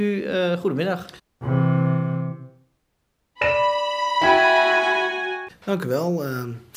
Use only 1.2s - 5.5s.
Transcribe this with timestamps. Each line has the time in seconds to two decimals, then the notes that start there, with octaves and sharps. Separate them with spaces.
1.41 C3 E3
3.41 D5 B5 A#6 E7
4.21 E4 F#4 G5 G#5 G#6